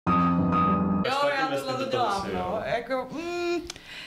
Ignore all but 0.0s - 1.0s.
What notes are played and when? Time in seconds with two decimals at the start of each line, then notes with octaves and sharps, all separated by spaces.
0.06 F2 D#6
0.38 G1
0.52 D#6
0.67 G3